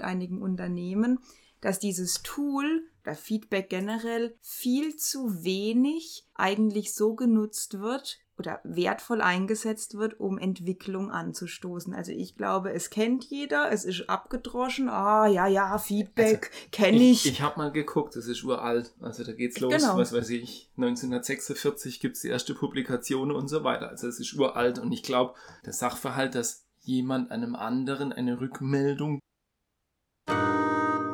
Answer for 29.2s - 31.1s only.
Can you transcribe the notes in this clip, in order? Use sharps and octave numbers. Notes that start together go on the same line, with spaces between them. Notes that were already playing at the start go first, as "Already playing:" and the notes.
G2 A#2 D#4 F#5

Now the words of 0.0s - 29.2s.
einigen Unternehmen, dass dieses Tool, der Feedback generell, viel zu wenig eigentlich so genutzt wird, oder wertvoll eingesetzt wird, um Entwicklung anzustoßen. Also ich glaube, es kennt jeder, es ist abgedroschen, ah ja, ja, Feedback also, kenne ich. Ich, ich habe mal geguckt, es ist uralt, also da geht's los, genau. was weiß ich, 1946 gibt's die erste Publikation und so weiter. Also es ist uralt und ich glaube, der Sachverhalt, dass jemand einem anderen eine Rückmeldung